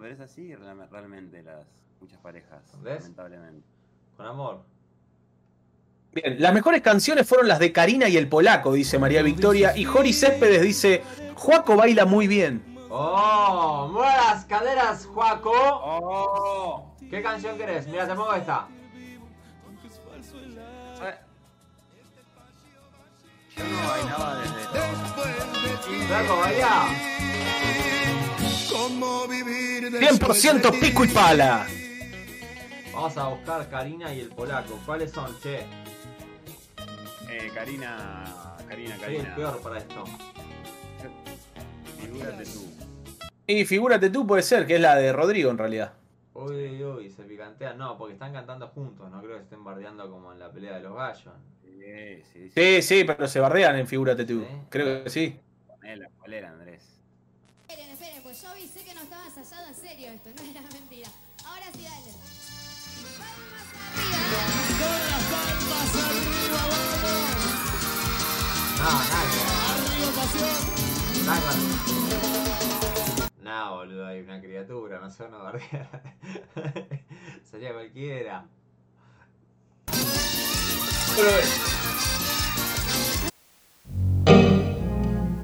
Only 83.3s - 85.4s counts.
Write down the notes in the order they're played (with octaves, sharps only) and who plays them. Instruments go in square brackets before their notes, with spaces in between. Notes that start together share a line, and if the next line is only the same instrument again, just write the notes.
[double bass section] F#1
[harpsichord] D#3 G3 A#3
[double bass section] B1 F3 G#3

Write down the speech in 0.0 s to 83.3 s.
pero es así real- realmente las muchas parejas, ¿Ves? lamentablemente. Con amor. Bien, las mejores canciones fueron las de Karina y el Polaco, dice María Victoria. Y Jori Céspedes dice, Juaco baila muy bien. ¡Oh! ¡Mueve las caderas, Juaco! ¡Oh! ¿Qué canción querés? Mira, te pongo esta. Yo no bailaba desde Después de ti, Flaco, bailá. ¿cómo vivir después 100% de ti? pico y pala. Vamos a buscar Karina y el polaco. ¿Cuáles son, che? eh, Karina, Karina, Soy el Karina. peor para esto. Figúrate tú. Y figúrate tú, puede ser, que es la de Rodrigo en realidad. Uy, uy, uy, se picantean. No, porque están cantando juntos. No creo que estén bardeando como en la pelea de los gallos. Sí, sí, sí. Sí, sí, pero se bardean en Figúrate tú. Sí. Creo que sí. Ponela, ¿Cuál era, Andrés? Esperen, esperen, pues yo avisé que no estaba ensayado en serio esto, no era mentira. Ahora sí, dale. Palmas arriba. No, nada. Nada. No, boludo, hay una criatura, no sé, una bardear. Sería cualquiera. No.